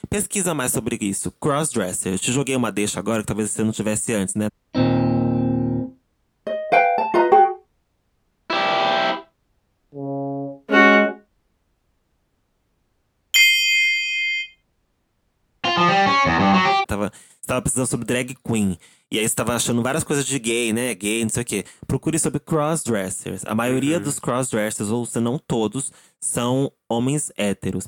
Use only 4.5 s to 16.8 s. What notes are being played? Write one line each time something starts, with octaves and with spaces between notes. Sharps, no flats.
D#2 A#2 C4 D#4
D#5
B4 F5 G5 G#5
A5
F4 B4 D#5 A#5
F#4 G#4 G5
E4 G4
C#3
G#3 C#4 F#4
C7 D#7 G7
F4
F3
G3
C#4
E2
G2
F#3
G4